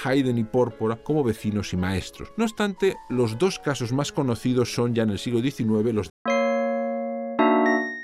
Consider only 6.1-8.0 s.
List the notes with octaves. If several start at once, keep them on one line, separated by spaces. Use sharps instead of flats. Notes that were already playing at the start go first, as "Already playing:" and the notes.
A#3 C#5 C7
A#3 D4 D#4 F#4 E5
A#6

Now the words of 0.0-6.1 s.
Haydn y Pórpora como vecinos y maestros. No obstante, los dos casos más conocidos son ya en el siglo XIX los